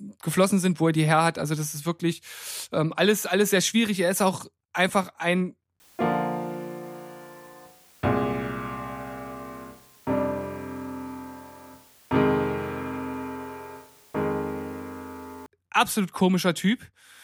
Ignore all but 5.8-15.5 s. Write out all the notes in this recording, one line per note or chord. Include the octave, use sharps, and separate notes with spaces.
D3 F3 A#3 F4
C2 A#2 G#3
F2 C3 G3 D4
F2 C3 D#3 G#3
F2 D#3 G#3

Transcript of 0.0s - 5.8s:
geflossen sind, wo er die her hat. Also das ist wirklich ähm, alles, alles sehr schwierig. Er ist auch einfach ein